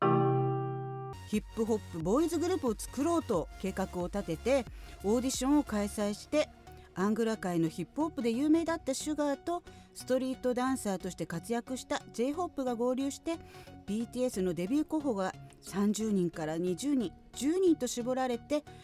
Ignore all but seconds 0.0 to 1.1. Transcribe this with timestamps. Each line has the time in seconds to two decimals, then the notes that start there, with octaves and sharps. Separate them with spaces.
0.02 C3 E3 A3 E4 G4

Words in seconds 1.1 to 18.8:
ヒップホップボーイズグループを作ろうと計画を立ててオーディションを開催して アングラ界のヒップホップで有名だった SUGA と ストリートダンサーとして活躍した j ホップが合流して BTS のデビュー候補が 30人から20人10人と絞られて